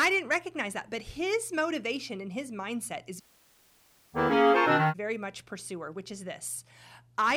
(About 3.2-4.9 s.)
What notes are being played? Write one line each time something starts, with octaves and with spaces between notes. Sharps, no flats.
E2 D#3 A#3 E4 A4 B4
A#3 C#4 G#4
F4 A#4 C5 G#5 A5 C#6
B2 D#3 C4 D4
D#3